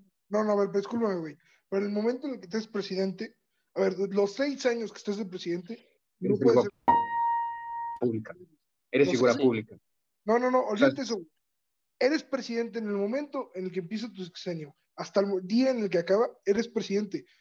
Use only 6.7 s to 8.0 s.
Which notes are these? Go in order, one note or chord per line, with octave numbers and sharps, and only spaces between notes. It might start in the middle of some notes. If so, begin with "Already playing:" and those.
A#5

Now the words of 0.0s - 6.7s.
No, no, a ver, pero discúlpame, güey. Pero en el momento en el que estés presidente, a ver, los seis años que estés de presidente, no Eres figura ser.